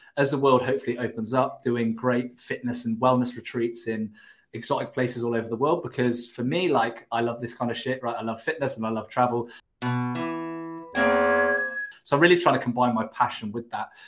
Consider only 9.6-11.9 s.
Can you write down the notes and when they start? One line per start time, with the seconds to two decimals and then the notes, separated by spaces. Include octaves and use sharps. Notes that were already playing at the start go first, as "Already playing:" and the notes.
9.82 B2
10.15 E3
10.95 E2 A#3 C4 G5 G#6